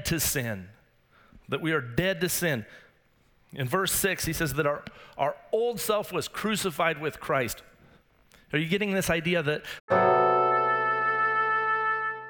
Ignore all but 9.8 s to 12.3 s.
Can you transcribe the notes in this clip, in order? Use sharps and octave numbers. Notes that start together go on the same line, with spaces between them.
C3 F#3 B3 A4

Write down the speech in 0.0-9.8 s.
to sin. That we are dead to sin. In verse 6, he says that our, our old self was crucified with Christ. Are you getting this idea that,